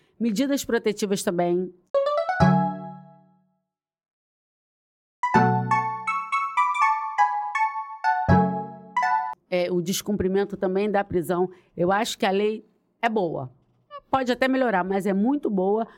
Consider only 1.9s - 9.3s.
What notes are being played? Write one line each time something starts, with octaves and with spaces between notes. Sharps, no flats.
C#5
D5
E5
F#5
F#2 D3 F#3 E5 G#5
B5
B2 F#3 A3 F#5 A5
A5 C#6
C#6 E6
C#6 E6
B5 D6
D6
A5 C#6
G#5 B5
A5 C#6
F#5 A5
F#2 C#3 F#3 A3 E5 G#5
B5
F#5 A5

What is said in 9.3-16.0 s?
é, o descumprimento também da prisão. Eu acho que a lei é boa. Pode até melhorar, mas é muito boa.